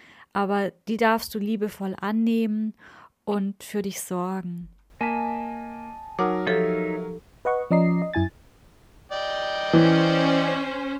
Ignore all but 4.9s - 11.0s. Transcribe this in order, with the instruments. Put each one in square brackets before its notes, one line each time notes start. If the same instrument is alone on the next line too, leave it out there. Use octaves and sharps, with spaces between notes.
[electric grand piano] A#3 B6 [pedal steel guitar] D#5 G#5 A5
[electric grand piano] F#3 A#4 [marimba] D#4 F#5 D6
[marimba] F3 G4 A4 [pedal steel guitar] D#4 C#5 E5
[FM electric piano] B4 D#5 F#5 C#6
F3 C#4 D5 D#5 A#5 C7
D#5
F#2 E4 G#5 A6
[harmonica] D5 D#5 G5
[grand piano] E3 [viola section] C#4 C5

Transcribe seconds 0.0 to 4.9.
aber die darfst du liebevoll annehmen und für dich sorgen.